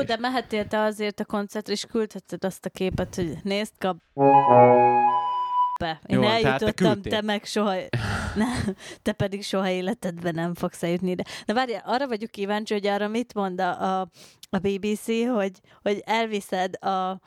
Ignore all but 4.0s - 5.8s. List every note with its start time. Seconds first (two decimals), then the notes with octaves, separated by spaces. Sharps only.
4.18 C#3 G#5
4.33 B5
4.47 B2 G#5
4.58 F#5
4.68 G#5
5.05 B5